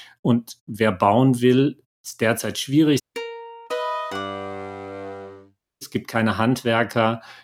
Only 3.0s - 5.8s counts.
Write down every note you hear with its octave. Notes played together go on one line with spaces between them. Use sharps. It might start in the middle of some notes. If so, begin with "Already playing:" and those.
A#4
B4 D#5 E5 B5
G2 F#5 D6